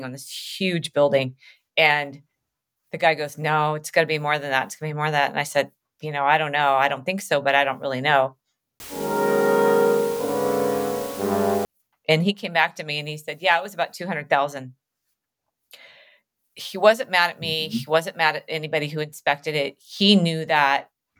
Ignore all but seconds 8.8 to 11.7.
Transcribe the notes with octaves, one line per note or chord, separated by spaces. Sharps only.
D#3 F#3 G#3 B3 C#4 A#4
G#2 D3 A#3 C#4 B4
G2 G#3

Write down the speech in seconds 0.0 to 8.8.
on this huge building, and the guy goes, "No, it's going to be more than that. It's going to be more than that." And I said, "You know, I don't know. I don't think so, but I don't really know."